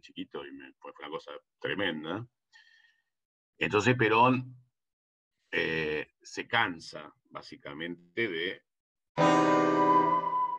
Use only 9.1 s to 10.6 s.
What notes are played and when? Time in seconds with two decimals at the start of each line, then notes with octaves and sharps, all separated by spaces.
9.18 E2 C3 D#4 B5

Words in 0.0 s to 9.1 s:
Chiquito, y fue una cosa tremenda. Entonces Perón eh, se cansa, básicamente, de.